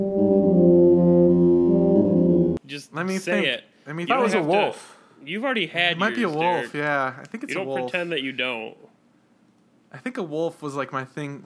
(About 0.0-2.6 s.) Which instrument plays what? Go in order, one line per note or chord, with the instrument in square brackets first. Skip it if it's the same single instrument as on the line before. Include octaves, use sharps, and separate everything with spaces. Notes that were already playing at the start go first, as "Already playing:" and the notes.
Already playing: [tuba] G3
[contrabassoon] G#2
G2
F2
[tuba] F3
F3
[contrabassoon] F2 [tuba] F3
[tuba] G3
[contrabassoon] G#2
[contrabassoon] G2 [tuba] F3
[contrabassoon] F2
E2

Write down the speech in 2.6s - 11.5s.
Just Let me say think. it. Let me You That was a have to- wolf. You've already had. It might be a wolf. Derek. Yeah, I think it's You a don't wolf. pretend that you don't. I think a wolf was like my thing.